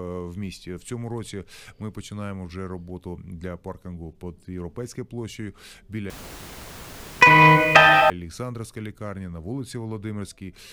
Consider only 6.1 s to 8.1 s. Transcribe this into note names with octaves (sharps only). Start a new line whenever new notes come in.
D#3 B4
D#5 E5 G5 A5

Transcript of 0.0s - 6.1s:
в місті. В цьому році ми починаємо вже роботу для паркінгу під європейською площею біля